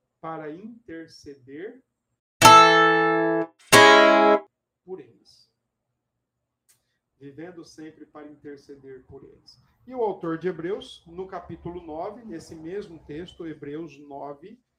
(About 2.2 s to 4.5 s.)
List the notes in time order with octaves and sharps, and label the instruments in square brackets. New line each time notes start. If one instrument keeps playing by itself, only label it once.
[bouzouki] E3 A4
G#3 C#4 E4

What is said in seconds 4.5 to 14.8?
por eles. Vivendo sempre para interceder por eles. E o autor de Hebreus, no capítulo 9, nesse mesmo texto, Hebreus 9,